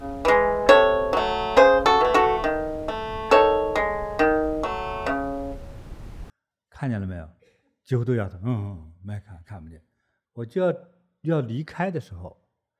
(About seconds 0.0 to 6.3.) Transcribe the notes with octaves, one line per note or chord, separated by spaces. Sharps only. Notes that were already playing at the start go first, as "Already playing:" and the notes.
Already playing: C#3
E3 G#3
C3 A4 C#5
F#3 A3
C#3 G#4 C5
F#4 A4
E3 A3
F#4 A4
D#3
A3
D#3 A4 C#5
G#3
D#3
F#3 A3
C#3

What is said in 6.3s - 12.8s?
看见了没有？几乎都摇头，嗯，没看，看不见。我就要要离开的时候，